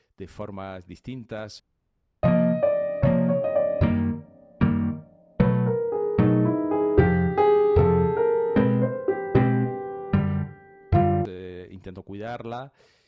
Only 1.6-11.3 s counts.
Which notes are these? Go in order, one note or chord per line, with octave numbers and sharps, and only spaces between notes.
C3 F3 A#3 D#5
D5
C3 F3 A#3 C#5
C#5
D#5
D5
F#2 D#3 G3 A#3
F#2 D#3 G3 A#3
B2 F#3 A3 B4
A#4
G#4
B2 F#3 A3 D#4
E4
G#4
F2 C3 F3 G4
G#4
F2 C3 F3 A4
A#4
B2 G#3 C4 B4
C5
G4
B2 G#3 C4 G4
F#2 D3 G3
F#2 D3 G3 F4